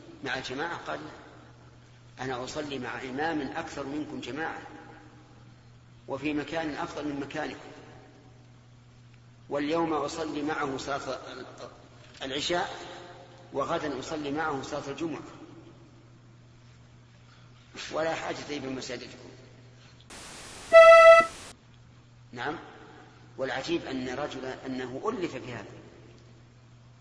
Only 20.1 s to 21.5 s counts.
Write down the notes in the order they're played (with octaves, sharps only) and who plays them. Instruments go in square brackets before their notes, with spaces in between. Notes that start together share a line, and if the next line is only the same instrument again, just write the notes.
[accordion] E5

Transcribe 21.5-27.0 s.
نعم. والعجيب أن رجلا أنه ألف في هذا.